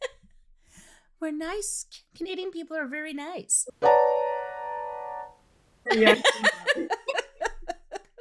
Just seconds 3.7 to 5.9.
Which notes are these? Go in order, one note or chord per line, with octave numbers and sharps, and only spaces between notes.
B4 C#5 D5 F#5 A5 A#5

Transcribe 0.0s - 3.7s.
We're nice. Canadian people are very nice.